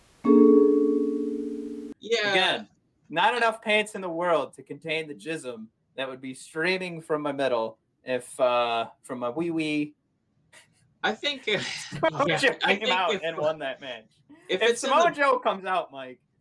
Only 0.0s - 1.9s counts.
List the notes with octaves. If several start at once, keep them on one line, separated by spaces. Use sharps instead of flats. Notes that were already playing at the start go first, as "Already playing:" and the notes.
A#3 C#4 D4 G#4 A4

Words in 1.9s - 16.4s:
Yeah. Again, not enough pants in the world to contain the jism that would be streaming from my middle if uh from my wee wee I think. Uh, Samoa Yeah, Joe I came think out if- and won that match. if, If Samoa Joe comes out, Mike,